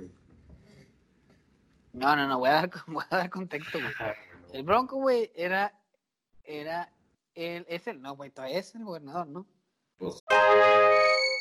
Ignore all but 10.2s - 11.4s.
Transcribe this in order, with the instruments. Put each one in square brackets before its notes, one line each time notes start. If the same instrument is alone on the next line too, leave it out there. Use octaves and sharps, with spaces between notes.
[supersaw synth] G#4 [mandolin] C5 G#5 A#5 [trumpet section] D#5
[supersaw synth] C#7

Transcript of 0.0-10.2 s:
güey. No, no, no, voy a dar, voy a dar contexto, güey. El Bronco, güey, era, era, el, es el, no, güey, todavía es el gobernador, ¿no? Pues